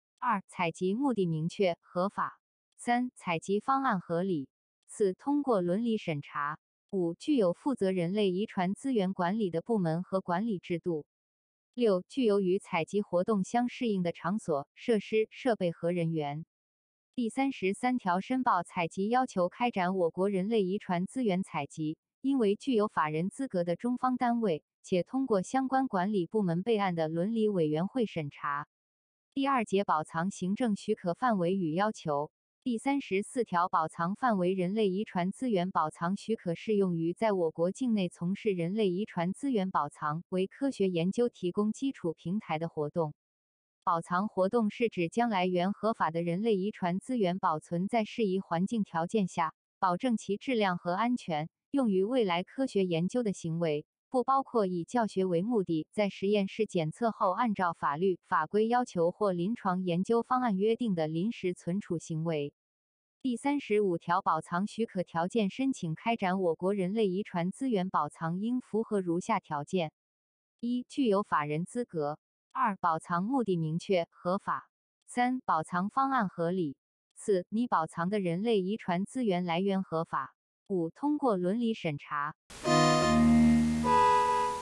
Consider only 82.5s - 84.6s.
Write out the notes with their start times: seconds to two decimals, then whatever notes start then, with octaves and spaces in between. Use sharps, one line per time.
82.63 D#3 B3 F4 D#5 A6
83.06 D#2 A#3
83.84 G#4 B4 A5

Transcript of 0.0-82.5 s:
二、采集目的明确合法；三、采集方案合理；四、通过伦理审查；五、具有负责人类遗传资源管理的部门和管理制度；六、具有与采集活动相适应的场所、设施、设备和人员。第三十三条申报采集要求开展我国人类遗传资源采集，因为具有法人资格的中方单位，且通过相关管理部门备案的伦理委员会审查。第二节保藏行政许可范围与要求。第三十四条保藏范围人类遗传资源保藏许可适用于在我国境内从事人类遗传资源保藏为科学研究提供基础平台的活动。保藏活动是指将来源合法的人类遗传资源保存在适宜环境条件下，保证其质量和安全，用于未来科学研究的行为，不包括以教学为目的，在实验室检测后按照法律法规要求或临床研究方案约定的临时存储行为。第三十五条保藏许可条件申请开展我国人类遗传资源保藏应符合如下条件：一、具有法人资格。二、保藏目的明确合法；三、保藏方案合理；四、你保藏的人类遗传资源来源合法；五、通过伦理审查；